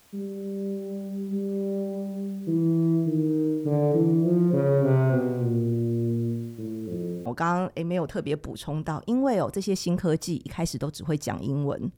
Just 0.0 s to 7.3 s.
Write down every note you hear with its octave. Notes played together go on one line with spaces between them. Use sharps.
G3
G3
E3
D#3
D3
E3
F3
C#3
C3
B2
A#2
A2
F2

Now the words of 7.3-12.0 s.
我刚刚诶没有特别补充到，因为哦这些新科技一开始都只会讲英文，